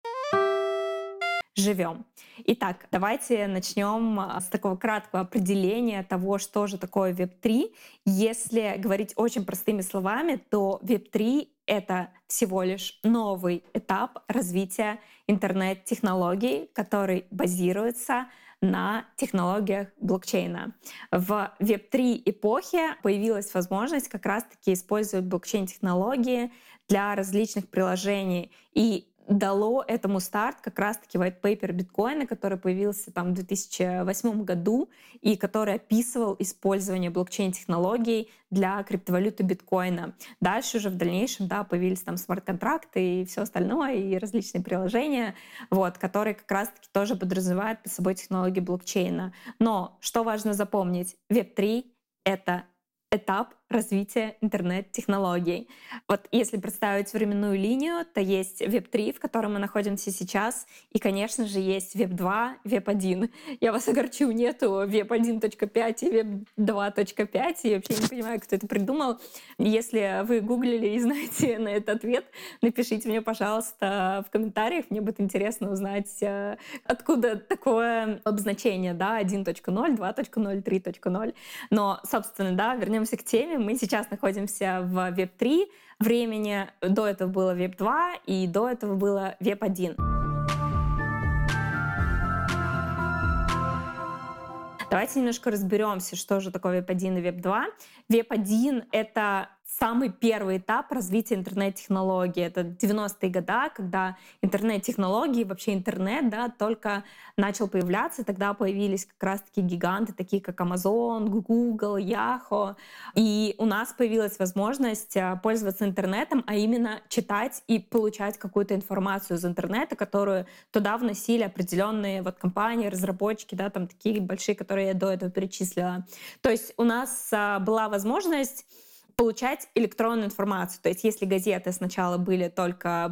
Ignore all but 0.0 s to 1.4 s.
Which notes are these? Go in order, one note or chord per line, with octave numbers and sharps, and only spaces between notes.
A#4
C5
D5
G4 E5
F5